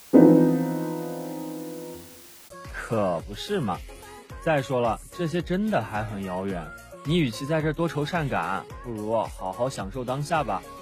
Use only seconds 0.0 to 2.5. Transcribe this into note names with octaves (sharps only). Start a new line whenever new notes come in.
E3 F3 B3 C4 D4 D#4